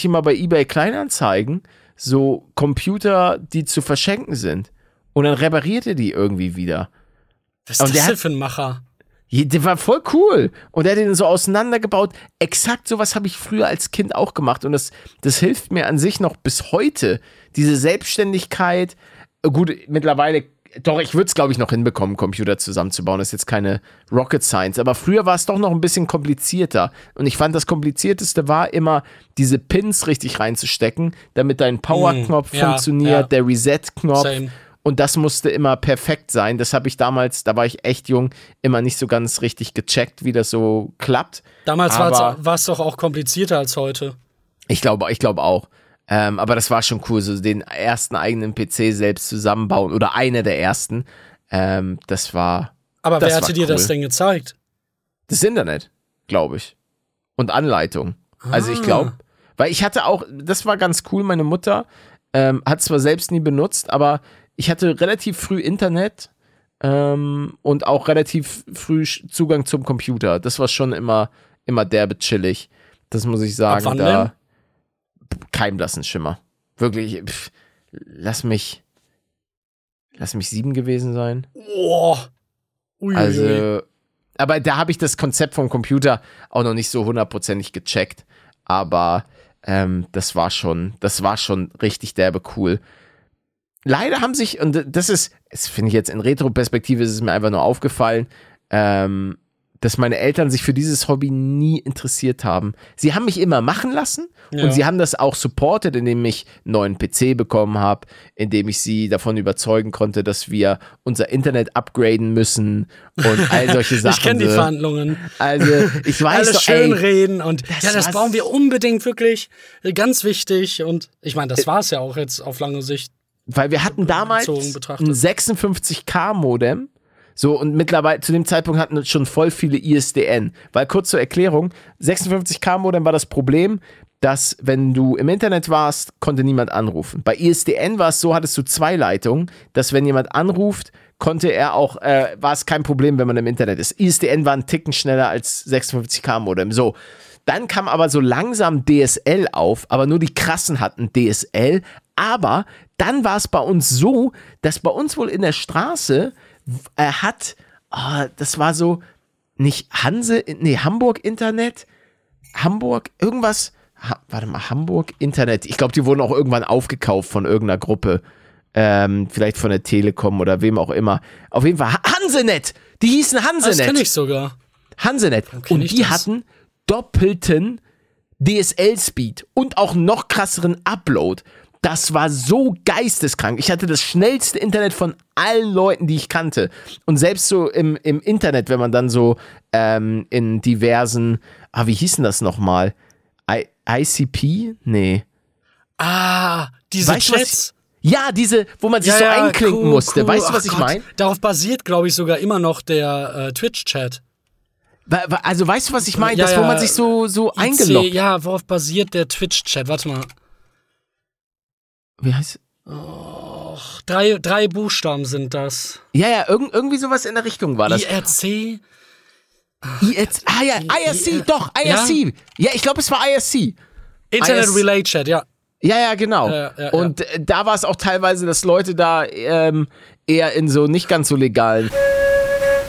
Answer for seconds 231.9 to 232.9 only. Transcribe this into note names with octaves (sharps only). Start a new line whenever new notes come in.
C#5
C#5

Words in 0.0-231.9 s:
immer bei eBay Kleinanzeigen so Computer, die zu verschenken sind. Und dann repariert er die irgendwie wieder. Was Und ist der das denn hat- für ein Macher? Der war voll cool. Und er hat den so auseinandergebaut. Exakt sowas habe ich früher als Kind auch gemacht. Und das, das hilft mir an sich noch bis heute. Diese Selbstständigkeit. Äh, Gut, mittlerweile, doch, ich würde es, glaube ich, noch hinbekommen, Computer zusammenzubauen. Das ist jetzt keine Rocket Science. Aber früher war es doch noch ein bisschen komplizierter. Und ich fand, das Komplizierteste war immer, diese Pins richtig reinzustecken, damit dein Power-Knopf Mm, ja, funktioniert, ja. der Reset-Knopf. Und das musste immer perfekt sein. Das habe ich damals, da war ich echt jung, immer nicht so ganz richtig gecheckt, wie das so klappt. Damals war es doch auch komplizierter als heute. Ich glaube, ich glaube auch. Ähm, aber das war schon cool, so den ersten eigenen PC selbst zusammenbauen oder einer der ersten. Ähm, das war Aber Das wer hatte dir das cool. denn gezeigt? das Internet, glaube ich. Und Anleitung. Also ich glaube, weil ich hatte auch, das war ganz cool, meine Mutter ähm, hat zwar selbst nie benutzt, aber ich hatte relativ früh Internet ähm, und auch relativ früh Zugang zum Computer. Das war schon immer, immer derbe chillig. Das muss ich sagen. wann da kein blassen Schimmer. Wirklich, pff, lass mich, lass mich sieben gewesen sein. Boah. Also, aber da habe ich das Konzept vom Computer auch noch nicht so hundertprozentig gecheckt. Aber ähm, das war schon, das war schon richtig derbe cool. Leider haben sich, und das ist, das finde ich jetzt in Retro-Perspektive, ist es mir einfach nur aufgefallen, ähm, dass meine Eltern sich für dieses Hobby nie interessiert haben. Sie haben mich immer machen lassen Ja. und sie haben das auch supportet, indem ich einen neuen PC bekommen habe, indem ich sie davon überzeugen konnte, dass wir unser Internet upgraden müssen und all solche Sachen. ich kenne die so. Verhandlungen. Also, ich weiß Alles doch, schön ey, reden und ja, das brauchen wir unbedingt wirklich. Ganz wichtig. Und ich meine, das war es ja auch jetzt auf lange Sicht. Weil wir hatten damals ein 56K-Modem. So, und mittlerweile, zu dem Zeitpunkt hatten wir schon voll viele ISDN. Weil kurz zur Erklärung, 56K-Modem war das Problem, dass wenn du im Internet warst, konnte niemand anrufen. Bei ISDN war es so, hattest du zwei Leitungen, dass wenn jemand anruft, konnte er auch, äh, war es kein Problem, wenn man im Internet ist. ISDN war ein Ticken schneller als 56K-Modem. So. Dann kam aber so langsam DSL auf, aber nur die krassen hatten DSL. Aber dann war es bei uns so, dass bei uns wohl in der Straße äh, hat, ah, das war so nicht Hanse, nee, Hamburg Internet, Hamburg, irgendwas, ha, warte mal, Hamburg Internet. Ich glaube, die wurden auch irgendwann aufgekauft von irgendeiner Gruppe. Ähm, vielleicht von der Telekom oder wem auch immer. Auf jeden Fall Ha- Hansenet! Die hießen Das Hansenet. kenne ich sogar. Hansenet. Und die das? hatten doppelten DSL-Speed und auch noch krasseren Upload. Das war so geisteskrank. Ich hatte das schnellste Internet von allen Leuten, die ich kannte. Und selbst so im, im Internet, wenn man dann so ähm, in diversen, ah, wie hießen das nochmal? I ICP? Nee. Ah, diese Weißt Chats. Ja, diese, wo man sich Ja, so ja, einklinken cool, musste. cool. Weißt du, Ach was ich Gott. meine? Darauf basiert, glaube ich, sogar immer noch der äh, Twitch-Chat. Also weißt du, was ich meine? Ja, das, wo man sich so, so eingeloggt. Ja, worauf basiert der Twitch-Chat? Warte mal. Wie heißt Drei, drei Buchstaben sind das. Ja, ja, irgend, irgendwie sowas in der Richtung war das. IRC? IRC, ah ja, IRC, I- doch, IRC. Ja, ich glaube, es war IRC. Internet IS Relay Chat, ja. Ja, ja, genau. Ja, ja, ja. Und äh, da war es auch teilweise, dass Leute da ähm, eher in so nicht ganz so legalen